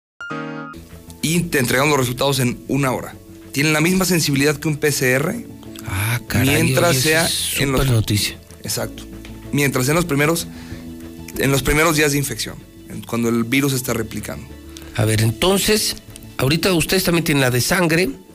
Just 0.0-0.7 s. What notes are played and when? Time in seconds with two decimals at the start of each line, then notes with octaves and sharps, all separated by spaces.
0.21 F6
0.30 D#3 A#3 C#4 D#6